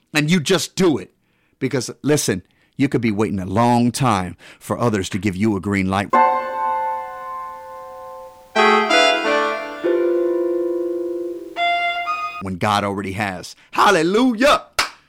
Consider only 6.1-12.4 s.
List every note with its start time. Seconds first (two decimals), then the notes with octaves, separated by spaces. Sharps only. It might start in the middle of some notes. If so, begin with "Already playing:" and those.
6.13 C5 F#5 A5
8.56 A3 F#4 G#4 E5 G5
8.90 D4 E4 B4 E5 F5
9.25 A3 D4
9.84 E4 F4 G4 B4 C5
11.56 F5
12.07 D#6